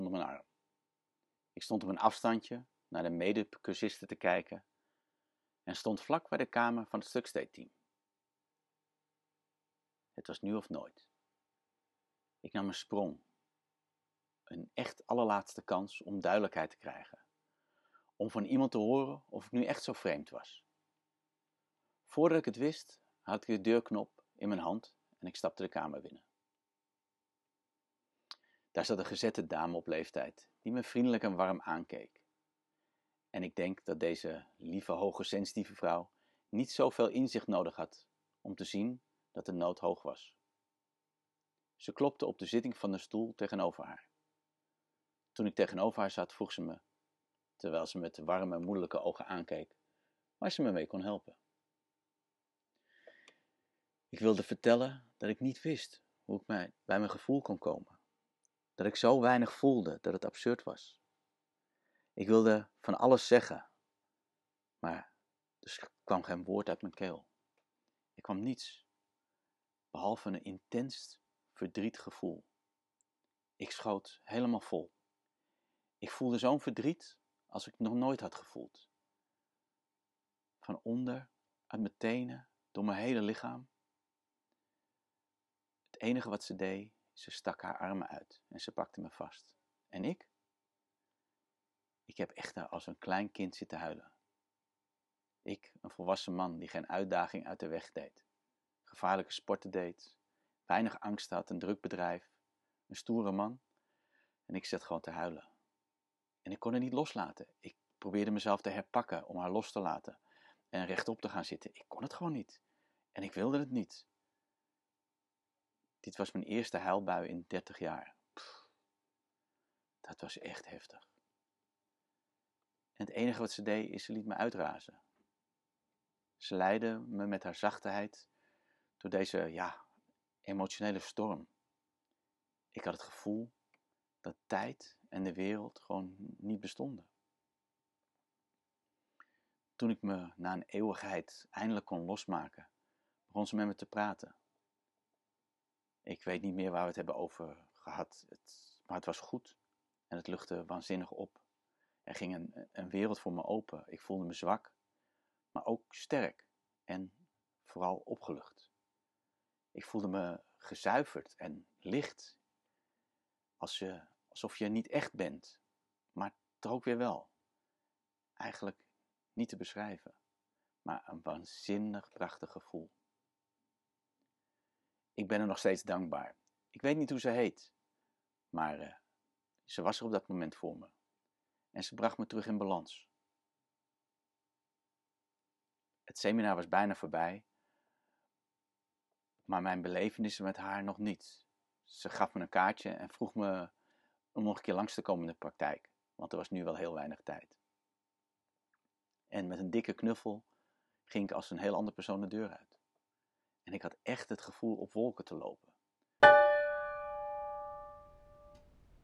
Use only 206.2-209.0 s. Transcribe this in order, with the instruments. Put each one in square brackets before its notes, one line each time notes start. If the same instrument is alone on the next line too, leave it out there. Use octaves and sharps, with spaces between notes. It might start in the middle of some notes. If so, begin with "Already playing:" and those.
[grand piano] D5 G#5 F#6 A6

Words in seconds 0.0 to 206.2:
onder mijn arm. Ik stond op een afstandje naar de mede-cursisten te kijken en stond vlak bij de kamer van het stuksteedteam. Het was nu of nooit. Ik nam een sprong, een echt allerlaatste kans om duidelijkheid te krijgen, om van iemand te horen of ik nu echt zo vreemd was. Voordat ik het wist, had ik de deurknop in mijn hand en ik stapte de kamer binnen. Daar zat een gezette dame op leeftijd, die me vriendelijk en warm aankeek. En ik denk dat deze lieve, hoge, sensitieve vrouw niet zoveel inzicht nodig had om te zien dat de nood hoog was. Ze klopte op de zitting van de stoel tegenover haar. Toen ik tegenover haar zat, vroeg ze me, terwijl ze met warme, moeilijke ogen aankeek, waar ze me mee kon helpen. Ik wilde vertellen dat ik niet wist hoe ik mij bij mijn gevoel kon komen. Dat ik zo weinig voelde dat het absurd was. Ik wilde van alles zeggen, maar er kwam geen woord uit mijn keel. Er kwam niets, behalve een intens verdriet gevoel. Ik schoot helemaal vol. Ik voelde zo'n verdriet als ik nog nooit had gevoeld. Van onder, uit mijn tenen, door mijn hele lichaam. Het enige wat ze deed, ze stak haar armen uit en ze pakte me vast. En ik? Ik heb echter als een klein kind zitten huilen. Ik, een volwassen man die geen uitdaging uit de weg deed, gevaarlijke sporten deed, weinig angst had, een druk bedrijf, een stoere man. En ik zat gewoon te huilen. En ik kon het niet loslaten. Ik probeerde mezelf te herpakken om haar los te laten en rechtop te gaan zitten. Ik kon het gewoon niet. En ik wilde het niet. Dit was mijn eerste huilbui in 30 jaar. dat was echt heftig. En het enige wat ze deed is ze liet me uitrazen. Ze leidde me met haar zachtheid door deze ja, emotionele storm. Ik had het gevoel dat tijd en de wereld gewoon niet bestonden. Toen ik me na een eeuwigheid eindelijk kon losmaken, begon ze met me te praten. Ik weet niet meer waar we het hebben over gehad, het, maar het was goed en het luchtte waanzinnig op. Er ging een, een wereld voor me open. Ik voelde me zwak, maar ook sterk en vooral opgelucht. Ik voelde me gezuiverd en licht. Als je, alsof je niet echt bent, maar toch ook weer wel. Eigenlijk niet te beschrijven, maar een waanzinnig prachtig gevoel. Ik ben er nog steeds dankbaar. Ik weet niet hoe ze heet, maar uh, ze was er op dat moment voor me. En ze bracht me terug in balans. Het seminar was bijna voorbij maar mijn belevenissen met haar nog niet. Ze gaf me een kaartje en vroeg me om nog een keer langs te komen in de praktijk, want er was nu wel heel weinig tijd. En met een dikke knuffel ging ik als een heel ander persoon de deur uit. En ik had echt het gevoel op wolken te lopen.